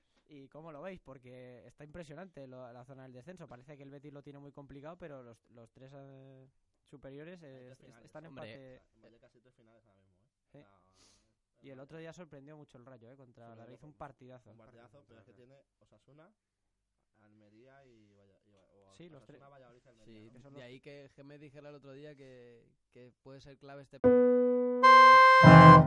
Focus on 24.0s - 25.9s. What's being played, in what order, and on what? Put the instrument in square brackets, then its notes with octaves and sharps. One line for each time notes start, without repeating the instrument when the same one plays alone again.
[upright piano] B3
[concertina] C5 C6
[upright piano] F1 D#3 [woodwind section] E3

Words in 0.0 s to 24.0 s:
¿Y cómo lo veis? Porque está impresionante lo- la zona del descenso. Parece que el Betis lo tiene muy complicado, pero los, los tres eh, superiores eh, est- finales. están en en Valle casi tres finales ahora mismo, ¿eh? Sí. Y el otro día sorprendió mucho el Rayo, ¿eh? Contra la lo hizo un partidazo. Un partidazo, pero es que tiene Osasuna, Almería y Valla- y o Sí, los tres. Valladolid Almería, Sí, ¿no? De ahí que, que me dijera el otro día que, que puede ser clave este